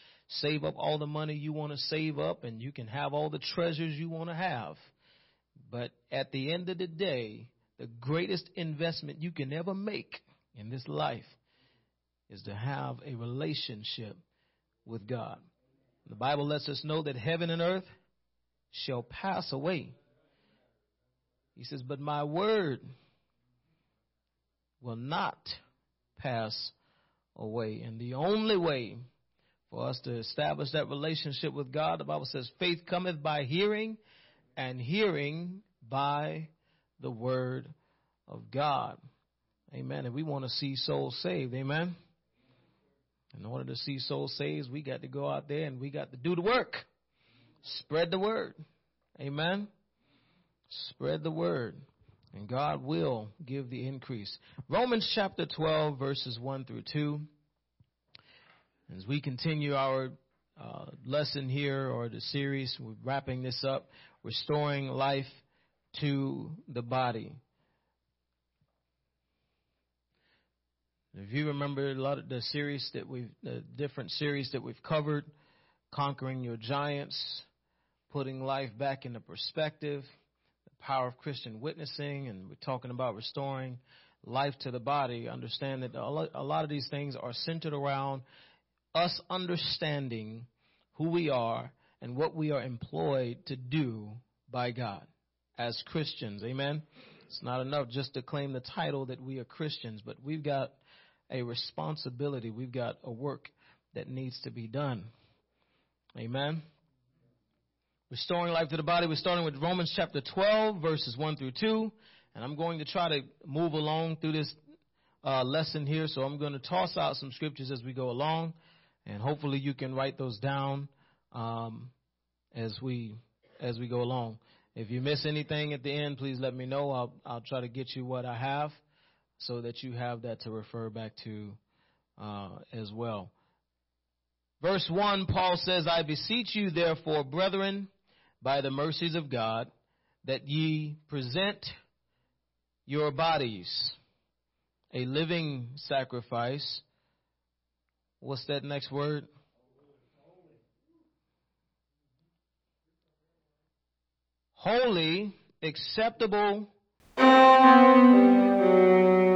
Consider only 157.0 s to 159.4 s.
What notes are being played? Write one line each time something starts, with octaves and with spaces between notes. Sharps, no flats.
C4
B3
G3
F#3